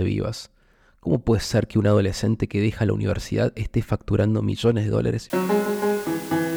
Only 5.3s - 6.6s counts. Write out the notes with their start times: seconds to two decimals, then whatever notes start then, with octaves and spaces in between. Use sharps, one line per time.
5.33 F#3
5.49 G#3
5.66 G#3
5.82 G#3
6.06 E3
6.31 E3